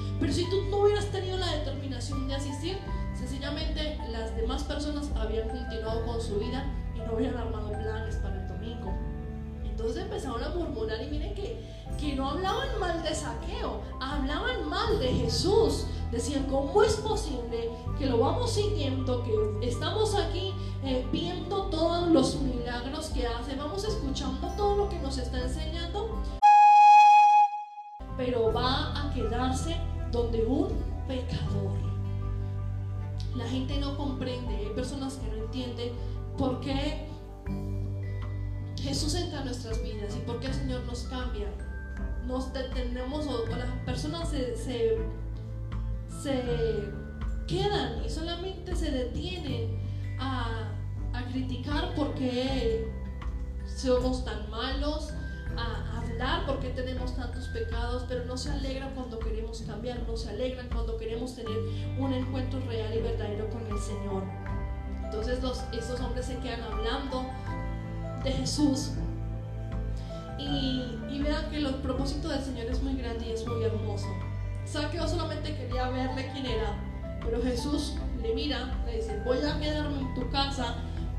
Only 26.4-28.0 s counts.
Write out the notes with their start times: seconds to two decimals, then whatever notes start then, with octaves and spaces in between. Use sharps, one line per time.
26.42 G#5